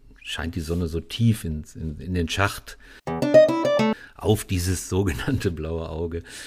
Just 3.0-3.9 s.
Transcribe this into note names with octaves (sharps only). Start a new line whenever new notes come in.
E2
D4
D#5
E4
D5
A3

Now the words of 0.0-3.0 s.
scheint die Sonne so tief in, in, in den Schacht